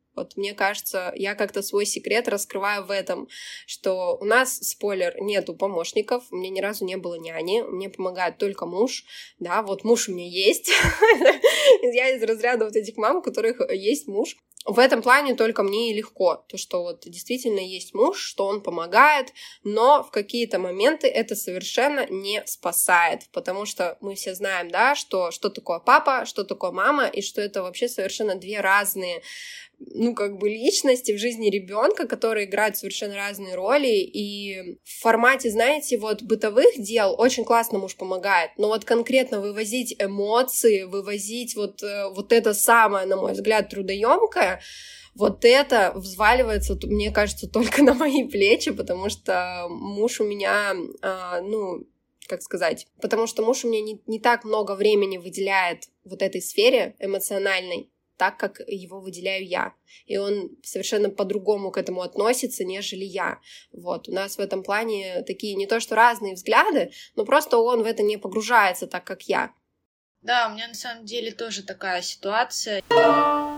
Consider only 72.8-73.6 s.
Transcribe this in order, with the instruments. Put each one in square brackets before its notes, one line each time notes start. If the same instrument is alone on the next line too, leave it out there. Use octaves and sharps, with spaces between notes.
[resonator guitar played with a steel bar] A#4
E5
D4